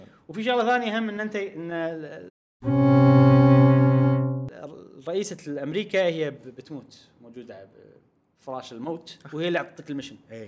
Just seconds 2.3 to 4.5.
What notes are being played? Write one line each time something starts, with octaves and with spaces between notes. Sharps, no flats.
C3 C#4